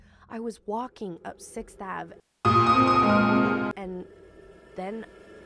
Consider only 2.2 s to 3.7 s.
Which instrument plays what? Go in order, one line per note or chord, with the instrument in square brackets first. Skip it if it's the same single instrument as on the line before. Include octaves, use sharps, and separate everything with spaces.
[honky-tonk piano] A#2 D#6
D#6
C4
D#6
G#3
F6
C3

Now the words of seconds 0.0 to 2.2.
I was walking up 6th Ave,